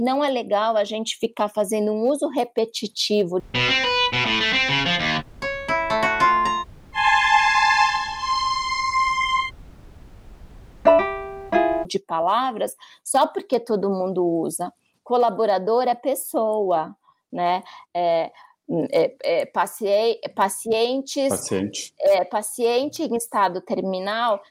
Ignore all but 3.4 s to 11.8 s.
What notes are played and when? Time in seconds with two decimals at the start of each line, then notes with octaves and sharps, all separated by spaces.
3.55 B2
3.68 C4
3.84 B4
4.13 B2
4.26 A2
4.41 A3
4.53 C4
4.69 C#3
4.86 F3
5.00 D#2
5.42 C#5
5.68 E4
5.90 A3
6.03 F#4
6.20 F4
6.45 A#5
6.91 G#5 A5 C6
8.17 C6
10.85 D4 E5 B5
10.99 G4
11.52 E4 F4 G#4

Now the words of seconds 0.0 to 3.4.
não é legal a gente ficar fazendo um uso repetitivo